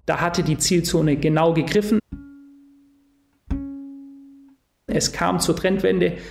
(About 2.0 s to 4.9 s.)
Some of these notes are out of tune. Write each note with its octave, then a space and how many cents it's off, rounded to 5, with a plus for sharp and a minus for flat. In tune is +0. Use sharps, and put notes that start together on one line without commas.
C#4 +25
C#4 -5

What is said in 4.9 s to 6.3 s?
Es kam zur Trendwende.